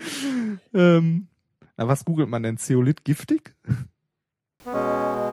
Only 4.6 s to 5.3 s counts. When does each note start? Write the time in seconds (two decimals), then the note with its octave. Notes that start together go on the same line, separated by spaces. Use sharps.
4.66 B3
4.73 B2 G#3 C#4